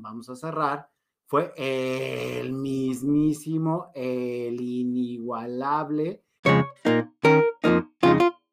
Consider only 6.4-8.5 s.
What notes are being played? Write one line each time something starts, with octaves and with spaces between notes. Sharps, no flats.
F2 C#3 F3 G#3 C#5
A#2 A#3 D#4
D#3 C#4 A#4
F2 F3 A#3 D#4
F2 C#3 G#3 D#4 F4
F4